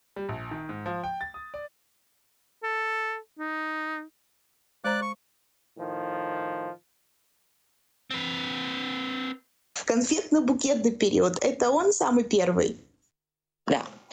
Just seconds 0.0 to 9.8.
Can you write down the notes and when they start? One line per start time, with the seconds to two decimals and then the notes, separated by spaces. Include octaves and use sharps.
0.16 G3
0.29 A#1
0.51 D#3
0.69 G#2
0.86 F3
1.04 G5
1.21 A6
1.34 D#6
1.54 D5
2.63 A4
3.39 D#4
4.84 G#3 C5 D5 A#5 D6 F#6
5.02 C#6
5.77 A2 D#3 F3
8.11 C4 B4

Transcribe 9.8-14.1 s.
Конфетно-букетный период— это он самый первый? Да.